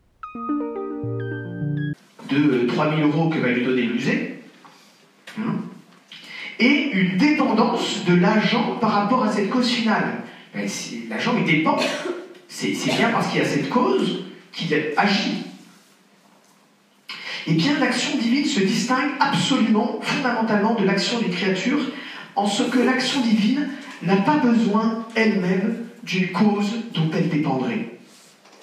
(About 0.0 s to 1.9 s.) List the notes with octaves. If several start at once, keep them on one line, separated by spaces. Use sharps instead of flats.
D#6
A#3
D4
A#4
G4
D4
A#2
G6
D4
F3
D3
G#6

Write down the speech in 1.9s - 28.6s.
de 3000 euros que va lui donner le musée. Hein. et une dépendance de l'agent par rapport à cette cause finale. Ben, l'agent, il dépend. C'est bien parce qu'il y a cette cause qu'il agit. Eh bien, l'action divine se distingue absolument, fondamentalement, de l'action des créatures, en ce que l'action divine n'a pas besoin elle-même d'une cause dont elle dépendrait.